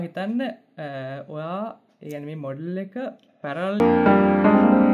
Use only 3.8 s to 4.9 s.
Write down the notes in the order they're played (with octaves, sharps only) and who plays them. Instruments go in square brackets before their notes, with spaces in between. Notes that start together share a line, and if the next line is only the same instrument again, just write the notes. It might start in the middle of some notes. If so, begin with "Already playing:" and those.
Already playing: [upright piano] F2 A#3 [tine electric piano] C4 D4
[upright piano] G3
[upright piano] G#3 [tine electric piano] D4
[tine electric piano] C4
A#3
C4